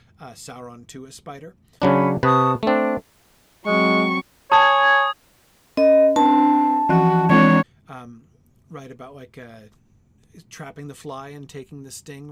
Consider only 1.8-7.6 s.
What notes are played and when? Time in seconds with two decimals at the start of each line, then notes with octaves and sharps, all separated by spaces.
1.82 C#3 F#3 C#4 D4 B5
2.23 C3 B4 A5 C#6 D#6
2.63 A3 C4 D4
3.66 F#3 G#3 C4 C#6
4.52 C#5 G#5 A5 D#6 G#6
5.77 C#4 D#5
6.16 C4 D4 A5
6.89 E3 F3 F#4 F#6
7.30 E3 G#3 C4 D4 C#5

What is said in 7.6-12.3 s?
um, right about like uh, trapping the fly and taking the sting.